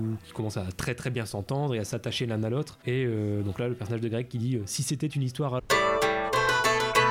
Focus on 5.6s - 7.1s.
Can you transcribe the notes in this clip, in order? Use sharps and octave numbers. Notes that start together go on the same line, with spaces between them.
A2 G3 D5
A2 G3
B2 A3 C5
B4
B2 A3 A4
B4
B2 A3 B4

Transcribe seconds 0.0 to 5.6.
ils commencent à très très bien s'entendre et à s'attacher l'un à l'autre. Et euh, donc là, le personnage de Greg qui dit Si c'était une histoire à